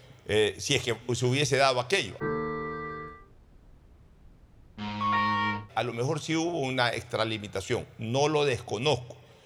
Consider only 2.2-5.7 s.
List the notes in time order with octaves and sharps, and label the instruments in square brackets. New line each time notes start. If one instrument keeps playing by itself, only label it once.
[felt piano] D#2 A4 [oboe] G4
[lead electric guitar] G#2
[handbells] C#6
[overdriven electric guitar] A#4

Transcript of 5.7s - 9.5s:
A lo mejor sí hubo una extralimitación, no lo desconozco.